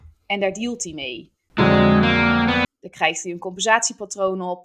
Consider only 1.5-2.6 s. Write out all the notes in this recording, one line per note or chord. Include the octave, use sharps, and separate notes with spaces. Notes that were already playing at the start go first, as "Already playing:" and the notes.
F2 D3 F#3 G#3
A#3
B3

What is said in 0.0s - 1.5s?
En daar dealt hij mee.